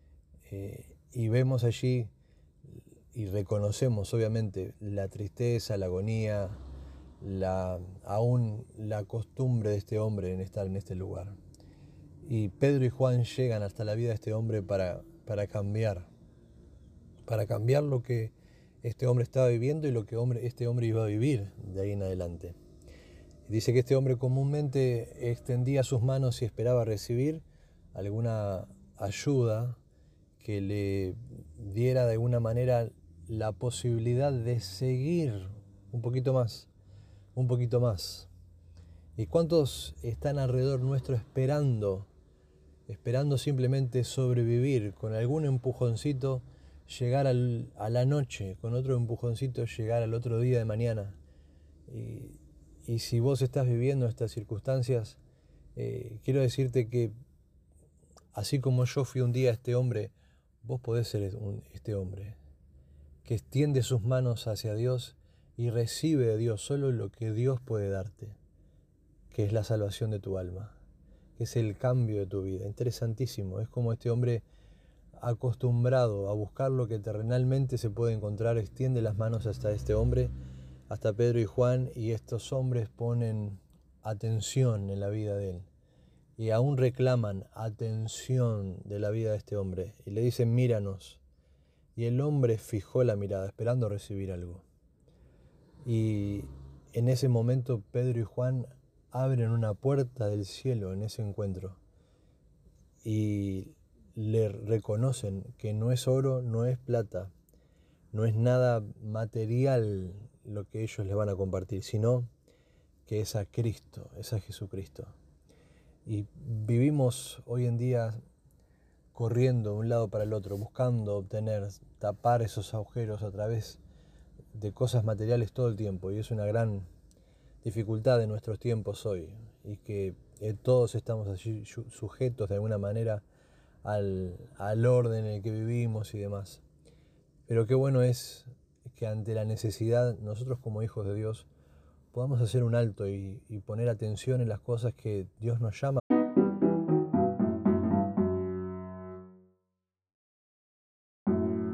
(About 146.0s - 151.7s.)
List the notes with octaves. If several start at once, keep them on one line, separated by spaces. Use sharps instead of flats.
B3 D#4
G3 B3
E3 G3
D#3 F#3
G2 B2
F#2 A2
F#2 A2
A2
G2
F#2
F#2 A2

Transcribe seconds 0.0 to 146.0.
Eh, y vemos allí y reconocemos obviamente la tristeza, la agonía, la, aún la costumbre de este hombre en estar en este lugar. Y Pedro y Juan llegan hasta la vida de este hombre para para cambiar, para cambiar lo que este hombre estaba viviendo y lo que hombre, este hombre iba a vivir de ahí en adelante. Dice que este hombre comúnmente extendía sus manos y esperaba recibir alguna ayuda que le diera de alguna manera la posibilidad de seguir un poquito más, un poquito más. ¿Y cuántos están alrededor nuestro esperando esperando simplemente sobrevivir, con algún empujoncito llegar a la noche, con otro empujoncito llegar al otro día de mañana. Y, si vos estás viviendo estas circunstancias, eh, quiero decirte que así como yo fui un día este hombre, vos podés ser este hombre, que extiende sus manos hacia Dios y recibe de Dios solo lo que Dios puede darte, que es la salvación de tu alma que es el cambio de tu vida. Interesantísimo. Es como este hombre acostumbrado a buscar lo que terrenalmente se puede encontrar, extiende las manos hasta este hombre, hasta Pedro y Juan, y estos hombres ponen atención en la vida de él. Y aún reclaman atención de la vida de este hombre. Y le dicen, míranos. Y el hombre fijó la mirada, esperando recibir algo. Y en ese momento Pedro y Juan abren una puerta del cielo en ese encuentro y le reconocen que no es oro, no es plata, no es nada material lo que ellos les van a compartir, sino que es a Cristo, es a Jesucristo. Y vivimos hoy en día corriendo de un lado para el otro, buscando obtener, tapar esos agujeros a través de cosas materiales todo el tiempo. Y es una gran dificultad de nuestros tiempos hoy y que eh, todos estamos allí sujetos de alguna manera al, orden en el que vivimos y demás. Pero qué bueno es que ante la necesidad nosotros como hijos de Dios podamos hacer un alto y, y poner atención en las cosas que Dios nos llama